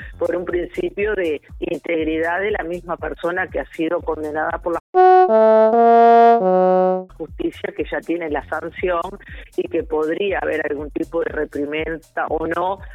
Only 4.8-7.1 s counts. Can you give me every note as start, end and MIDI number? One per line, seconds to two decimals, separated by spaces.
4.96 5.23 66
5.29 5.68 57
5.74 6.35 58
6.41 6.99 54